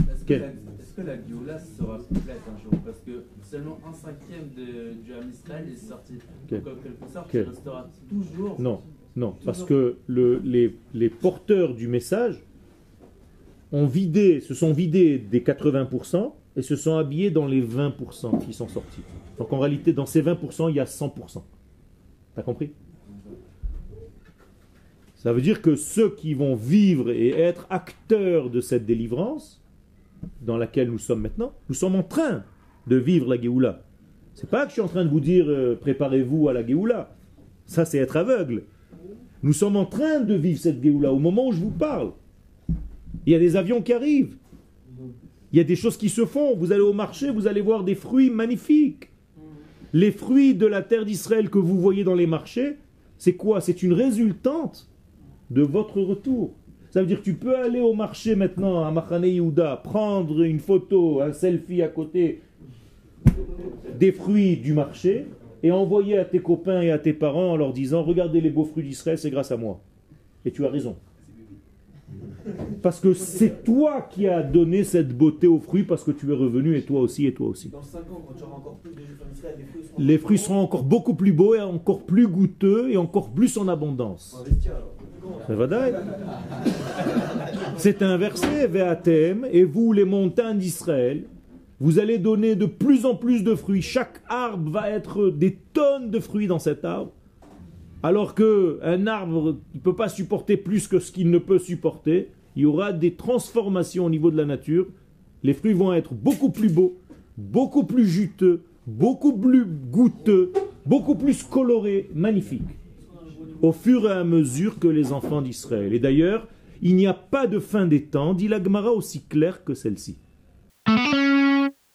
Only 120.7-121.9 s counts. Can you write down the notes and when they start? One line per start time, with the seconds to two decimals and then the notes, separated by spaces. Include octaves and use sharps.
120.88 A3
120.97 B3
121.05 D4
121.12 C#4